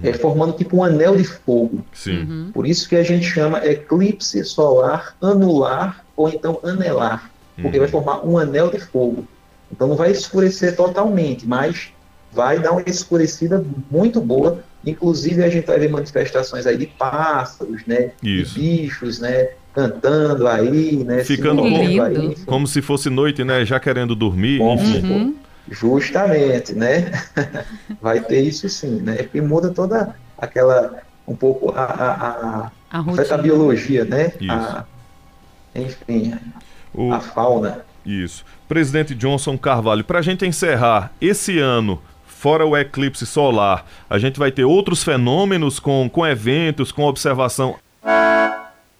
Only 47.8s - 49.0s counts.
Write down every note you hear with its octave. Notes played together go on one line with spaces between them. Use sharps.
A3 C#4 E4 C#5 F#5